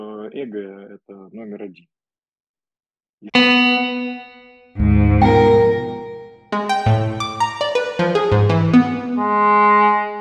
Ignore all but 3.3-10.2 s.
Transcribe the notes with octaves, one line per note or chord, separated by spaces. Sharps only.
B3
D2 G#2
B2 F3 A#4 G5
G#3
G5
A2
D6
A#5
D5
B4
F3
G#4
G#2
E3
B3
G#3